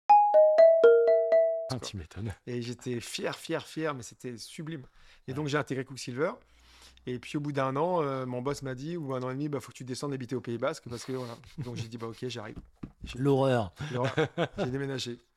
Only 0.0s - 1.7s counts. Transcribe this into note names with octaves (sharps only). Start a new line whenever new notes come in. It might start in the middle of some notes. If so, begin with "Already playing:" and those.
G#5
D#5
E5
A#4
E5
E5